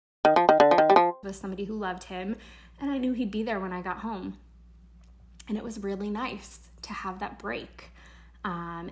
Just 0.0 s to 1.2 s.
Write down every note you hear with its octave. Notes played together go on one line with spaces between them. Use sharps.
D#3
F3
D#3
D3
F3
D#3
G3
F3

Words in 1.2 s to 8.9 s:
with somebody who loved him, and I knew he'd be there when I got home. And it was really nice to have that break um,